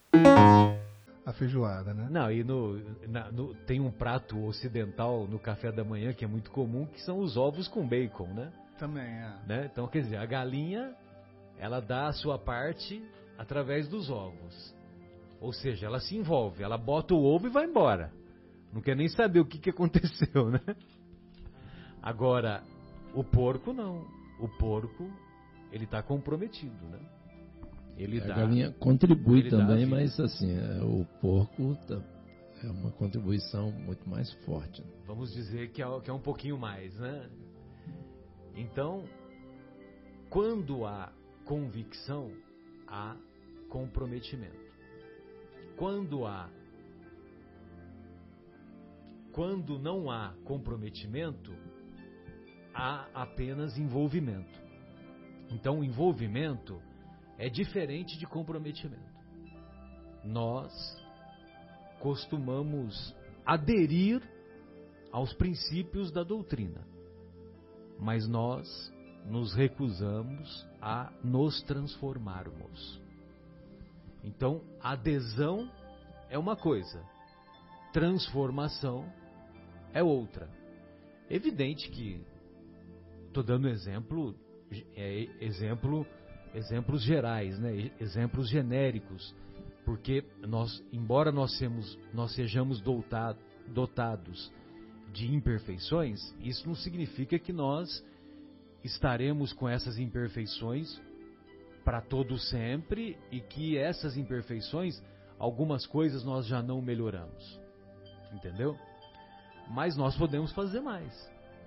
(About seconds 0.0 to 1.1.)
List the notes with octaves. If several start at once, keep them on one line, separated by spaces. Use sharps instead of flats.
E3
C#4
G#2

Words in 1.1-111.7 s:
a feijoada, né? Não, e no, na, no, tem um prato ocidental no café da manhã que é muito comum, que são os ovos com bacon, né? Também é. Né? Então, quer dizer, a galinha ela dá a sua parte através dos ovos. Ou seja, ela se envolve, ela bota o ovo e vai embora. Não quer nem saber o que, que aconteceu, né? Agora, o porco não. O porco, ele está comprometido, né? Ele a dá, galinha contribui também, mas assim, é, o porco tá, é uma contribuição muito mais forte. Né? Vamos dizer que é, que é um pouquinho mais, né? Então, quando há convicção, há comprometimento. Quando há quando não há comprometimento, há apenas envolvimento. Então, envolvimento é diferente de comprometimento. Nós costumamos aderir aos princípios da doutrina, mas nós nos recusamos a nos transformarmos. Então, adesão é uma coisa, transformação é outra. Evidente que Estou dando exemplo, é, exemplo, exemplos gerais, né? exemplos genéricos, porque nós, embora nós, semos, nós sejamos dotados de imperfeições, isso não significa que nós estaremos com essas imperfeições para todo sempre e que essas imperfeições, algumas coisas nós já não melhoramos. Entendeu? Mas nós podemos fazer mais.